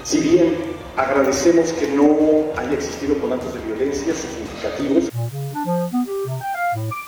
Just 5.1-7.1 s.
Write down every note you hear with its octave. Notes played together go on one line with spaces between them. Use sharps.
A#2
C#3
D4
F3
B3
G4
C3
G5
F5
A2
D6